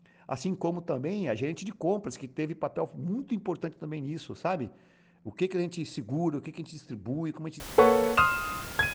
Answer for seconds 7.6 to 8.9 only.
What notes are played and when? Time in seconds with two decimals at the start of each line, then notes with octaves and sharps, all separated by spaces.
7.78 A#3 A4 B4 C#5 F#5 C#6
8.17 C6 D#6 F6 E7
8.79 G#6 D#7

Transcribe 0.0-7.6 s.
Assim como também a gerente de compras, que teve papel muito importante também nisso, sabe? O que, que a gente segura, o que, que a gente distribui, como a gente